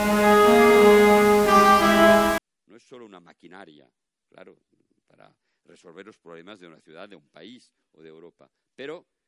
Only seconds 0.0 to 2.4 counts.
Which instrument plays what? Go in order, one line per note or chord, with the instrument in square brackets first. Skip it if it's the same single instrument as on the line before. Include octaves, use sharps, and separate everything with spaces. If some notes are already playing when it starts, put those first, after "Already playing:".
Already playing: [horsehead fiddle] G#3
[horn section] G#4
[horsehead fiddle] A#3
G#3
[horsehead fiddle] G#3 [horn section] G4
[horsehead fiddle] G#3 [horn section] E4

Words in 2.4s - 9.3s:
No es solo una maquinaria, claro, para resolver los problemas de una ciudad, de un país o de Europa, pero